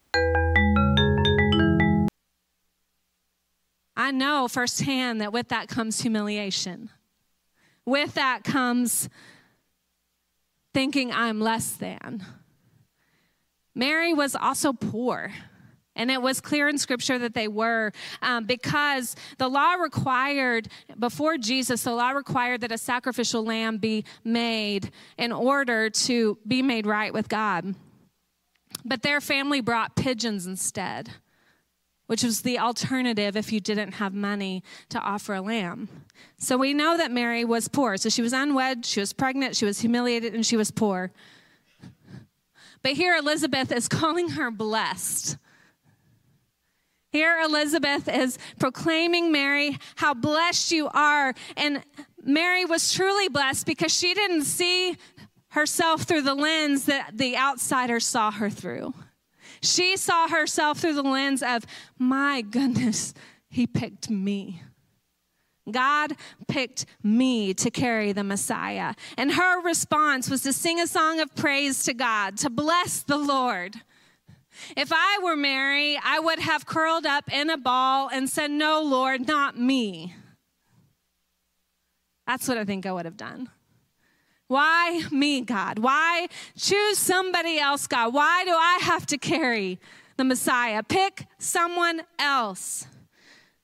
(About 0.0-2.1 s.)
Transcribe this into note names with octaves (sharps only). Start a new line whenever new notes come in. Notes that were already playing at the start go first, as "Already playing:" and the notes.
E2 B4
E2
G#3
C#3
F#2 G#4
F#2
G#4
G#3
E4
E3
G#3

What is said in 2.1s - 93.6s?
I know firsthand that with that comes humiliation. With that comes thinking I'm less than. Mary was also poor. And it was clear in scripture that they were um, because the law required, before Jesus, the law required that a sacrificial lamb be made in order to be made right with God. But their family brought pigeons instead, which was the alternative if you didn't have money to offer a lamb. So we know that Mary was poor. So she was unwed, she was pregnant, she was humiliated, and she was poor. But here Elizabeth is calling her blessed. Here, Elizabeth is proclaiming Mary how blessed you are. And Mary was truly blessed because she didn't see herself through the lens that the outsider saw her through. She saw herself through the lens of, my goodness, he picked me. God picked me to carry the Messiah. And her response was to sing a song of praise to God, to bless the Lord. If I were Mary, I would have curled up in a ball and said, No, Lord, not me. That's what I think I would have done. Why me, God? Why choose somebody else, God? Why do I have to carry the Messiah? Pick someone else.